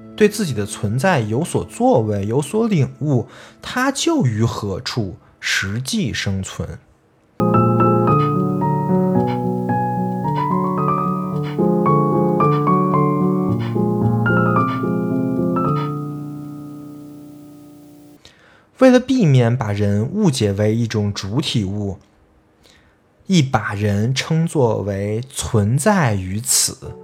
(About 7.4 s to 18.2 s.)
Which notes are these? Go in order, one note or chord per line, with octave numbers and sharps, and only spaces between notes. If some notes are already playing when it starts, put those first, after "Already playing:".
Already playing: A#2 F3 G#3 D#6
A#2 E6
F3 G#3 E6
D3 D#6
F#3
D3 A#5
F#3
B2 G#5
F#3
B2 G#5
F#3
D3 A#5
B5
F#3 C6
C#6
D3 D#6
D6
D#6
F#3
D3
F3 G#3
D3 C#6
F3 G#3
D3 D6
F#3 C#6
D3 C6
F#3
A#2
F3 G#3
A#2
F3 G#3 F6
E6
D#6
C3 D6
F3 G#3
C3
F3 G#3
E6
D3 D#6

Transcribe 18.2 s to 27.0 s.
为了避免把人误解为一种主体物，亦把人称作为存在于此。